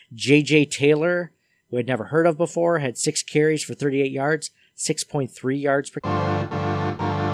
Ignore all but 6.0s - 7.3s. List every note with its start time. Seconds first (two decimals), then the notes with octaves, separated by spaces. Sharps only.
6.04 G2 D3 F3 A3 C5
6.51 G2 D3 F3 A3
6.99 G2 D3 F3 A3 A#4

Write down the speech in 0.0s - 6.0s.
JJ Taylor, who I'd never heard of before, had six carries for 38 yards, 6.3 yards per